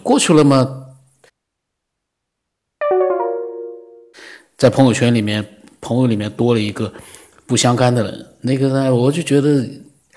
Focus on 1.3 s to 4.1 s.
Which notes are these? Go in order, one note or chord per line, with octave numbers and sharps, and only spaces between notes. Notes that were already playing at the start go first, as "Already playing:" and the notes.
D5
F#4
C#5
F4
A#4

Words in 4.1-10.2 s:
在朋友圈里面，朋友里面多了一个不相干的人，那个呢，我就觉得